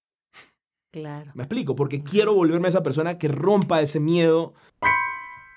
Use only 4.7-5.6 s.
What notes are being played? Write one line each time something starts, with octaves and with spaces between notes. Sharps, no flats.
B5 C6 G6 B6 C#7